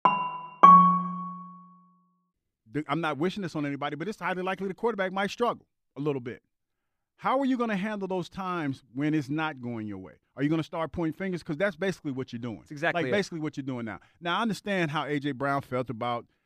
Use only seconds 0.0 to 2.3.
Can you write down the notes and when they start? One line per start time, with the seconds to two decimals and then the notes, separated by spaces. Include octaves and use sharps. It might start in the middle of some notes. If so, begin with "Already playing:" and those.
0.05 B5
0.63 C#6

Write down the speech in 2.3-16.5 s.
the, I'm not wishing this on anybody, but it's highly likely the quarterback might struggle a little bit. How are you going to handle those times when it's not going your way? Are you going to start pointing fingers? Because that's basically what you're doing. It's exactly like it. basically what you're doing now. Now I understand how AJ Brown felt about